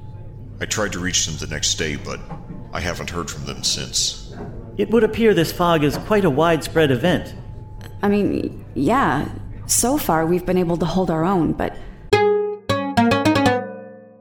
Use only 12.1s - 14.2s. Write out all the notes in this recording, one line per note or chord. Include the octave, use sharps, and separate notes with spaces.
G#4
C#4
A#3
C#4
D#4
C#4
B3